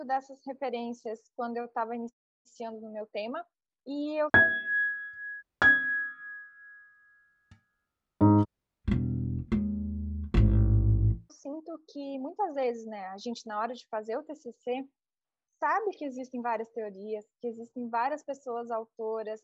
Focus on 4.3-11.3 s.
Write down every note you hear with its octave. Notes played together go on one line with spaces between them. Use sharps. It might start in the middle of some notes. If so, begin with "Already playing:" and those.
G#6
G#6
G#2
E1 G3
D#2 G#3
A1 G#2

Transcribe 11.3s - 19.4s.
sinto que muitas vezes, né, a gente na hora de fazer o TCC sabe que existem várias teorias, que existem várias pessoas autoras,